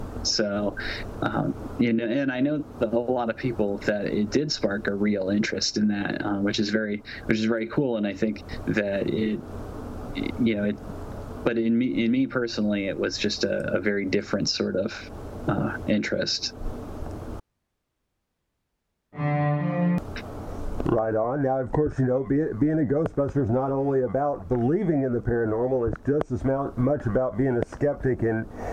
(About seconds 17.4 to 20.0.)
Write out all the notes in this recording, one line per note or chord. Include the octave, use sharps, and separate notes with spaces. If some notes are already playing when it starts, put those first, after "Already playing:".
D3
F3